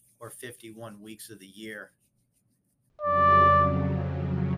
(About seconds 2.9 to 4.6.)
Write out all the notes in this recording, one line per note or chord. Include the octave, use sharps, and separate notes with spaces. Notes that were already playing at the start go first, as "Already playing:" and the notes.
F2 C#3 F#3 D5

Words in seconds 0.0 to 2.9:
or 51 weeks of the year